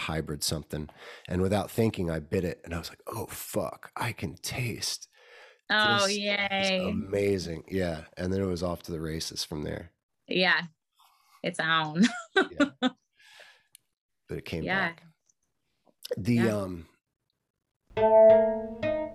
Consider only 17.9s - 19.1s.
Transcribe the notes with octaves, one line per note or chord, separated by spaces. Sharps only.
A3
A#3
D#4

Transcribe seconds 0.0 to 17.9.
hybrid something, and without thinking, I bit it, and I was like, oh fuck, I can taste. oh this is yay. Amazing, yeah. And then it was off to the races from there. yeah. its on. yeah. But it came Yeah. back. The Yeah. um